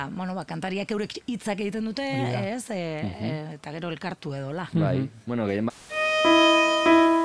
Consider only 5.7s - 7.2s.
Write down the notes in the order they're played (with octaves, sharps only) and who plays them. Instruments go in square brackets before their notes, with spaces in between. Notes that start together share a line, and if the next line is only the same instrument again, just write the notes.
[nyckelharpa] D#5
[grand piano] E4
E4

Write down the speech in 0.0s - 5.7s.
bueno, ba, kantariak eurek hitzak egiten dute, Hori da. ez? E, e, eta gero elkartu edola. Bai, bueno, gehien